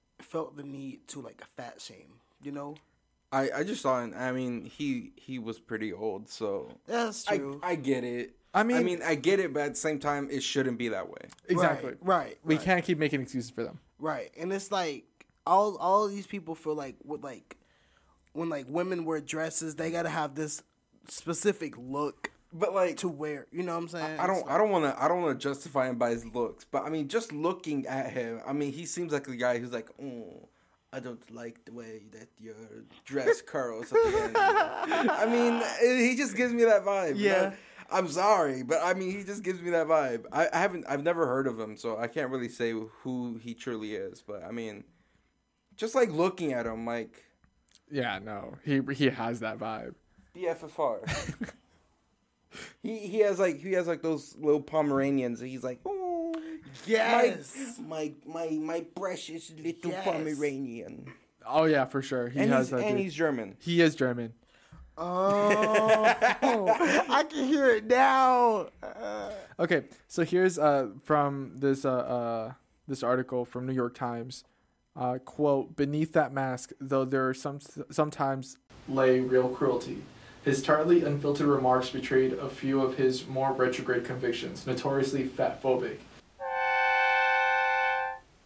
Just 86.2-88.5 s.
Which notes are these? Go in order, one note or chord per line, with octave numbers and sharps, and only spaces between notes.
C5 F#5 G5 A5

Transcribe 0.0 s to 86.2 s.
felt the need to like a fat shame. You know. I, I just saw it. I mean, he he was pretty old, so That's I, true. I get it. I mean- I mean, I get it, but at the same time, it shouldn't be that way. Exactly. Right. Right. We right. can't keep making excuses for them. Right, and it's like all all these people feel like with like when like women wear dresses, they gotta have this specific look But like, to wear. You know what I'm saying? I don't I don't want to I don't want to justify him by his looks, but I mean, just looking at him, I mean, he seems like a guy who's like, oh. I don't like the way that your dress curls the. I mean, he just gives me that vibe. you Yeah. know? I'm sorry, but I mean, he just gives me that vibe. I, I haven't, I've never heard of him, so I can't really say who he truly is. But I mean, just like looking at him, like Yeah, no, he he has that vibe. BFFR. he he has like he has like those little Pomeranians. And he's like, oh, Yes. my my my my precious little Yes. Pomeranian. Oh yeah, for sure. He And has he's that. and dude. he's German. he is German. Oh, I can hear it now. Okay, so here's uh from this uh, uh this article from New York Times. Uh, quote: Beneath that mask, though there are some sometimes lay real cruelty. His tartly unfiltered remarks betrayed a few of his more retrograde convictions, notoriously fat phobic.